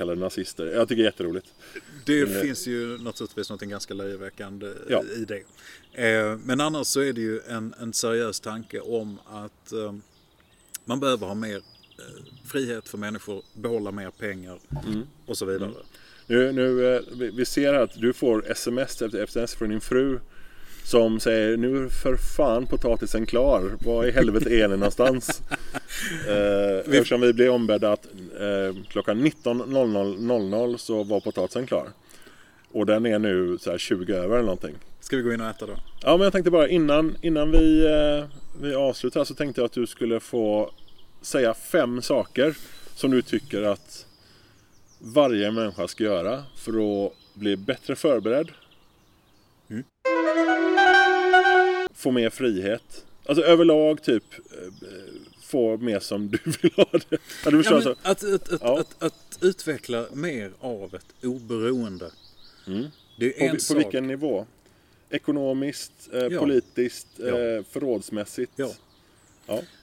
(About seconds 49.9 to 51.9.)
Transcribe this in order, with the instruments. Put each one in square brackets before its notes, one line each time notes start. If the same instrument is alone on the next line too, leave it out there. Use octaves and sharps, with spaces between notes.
[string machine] E4 [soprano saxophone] C5
[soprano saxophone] B4
D#5
E5
[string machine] F#4 [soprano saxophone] F#5
[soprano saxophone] G5
F#5
G5
F#5
G5
F#5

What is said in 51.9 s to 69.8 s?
Få mer frihet. Alltså överlag typ eh, få mer som du vill ha det. Ja, du Ja, men alltså. att, att, att, Ja. att, att utveckla mer av ett oberoende. Mm. Det är På, en på sak. vilken nivå? Ekonomiskt, eh, Ja. politiskt, Ja. eh, förrådsmässigt. Ja. Ja.